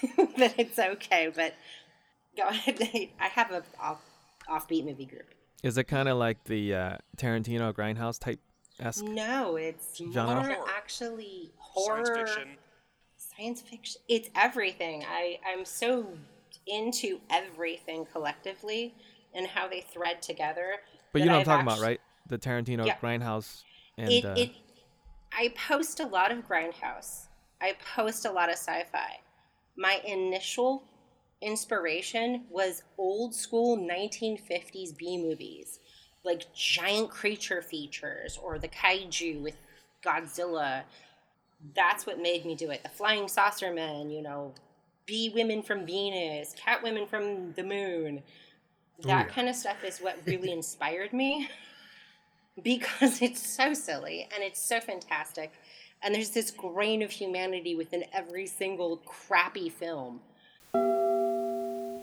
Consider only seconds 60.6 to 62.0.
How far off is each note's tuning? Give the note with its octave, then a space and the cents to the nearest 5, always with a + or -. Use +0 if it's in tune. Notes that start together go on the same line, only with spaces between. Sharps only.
B3 -40 G4 +0 E5 +45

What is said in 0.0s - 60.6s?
that it's okay. But go ahead. I have a off, offbeat movie group. Is it kind of like the uh, Tarantino Grindhouse type? No, it's genre? more actually horror, science fiction. Science fiction. It's everything. I I'm so into everything collectively and how they thread together. But you know what I'm talking actually, about, right? The Tarantino yeah. Grindhouse. And, it, uh, it I post a lot of Grindhouse. I post a lot of sci fi. My initial inspiration was old school 1950s B movies, like giant creature features or the kaiju with Godzilla. That's what made me do it. The flying saucer men, you know, bee women from Venus, cat women from the moon. Oh, that Ooh. kind of stuff is what really inspired me because it's so silly and it's so fantastic. And there's this grain of humanity within every single crappy film.